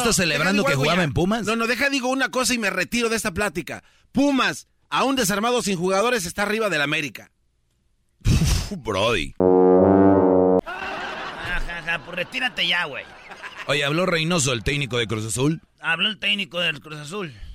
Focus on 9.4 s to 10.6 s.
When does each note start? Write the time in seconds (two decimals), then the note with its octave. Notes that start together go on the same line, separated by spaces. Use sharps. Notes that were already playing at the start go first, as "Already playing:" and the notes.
Already playing: F#2
9.80 G2
10.16 F#2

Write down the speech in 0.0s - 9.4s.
estás celebrando Deja, que jugaba ya. en Pumas. No, no, deja, digo una cosa y me retiro de esta plática. Pumas, aún desarmado sin jugadores, está arriba del América. Uf, Brody.